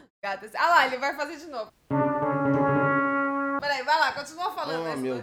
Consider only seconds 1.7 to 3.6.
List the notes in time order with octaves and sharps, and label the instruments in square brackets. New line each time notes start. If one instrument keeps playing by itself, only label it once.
[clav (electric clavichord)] C#3 [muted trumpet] D4
[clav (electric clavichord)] D3 [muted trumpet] C#4
[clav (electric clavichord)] C#3
[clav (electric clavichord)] D3 [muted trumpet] C#4
[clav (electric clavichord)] C#3
D3